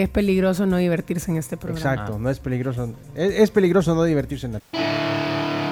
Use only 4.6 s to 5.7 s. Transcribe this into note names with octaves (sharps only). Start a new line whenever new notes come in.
D3 E4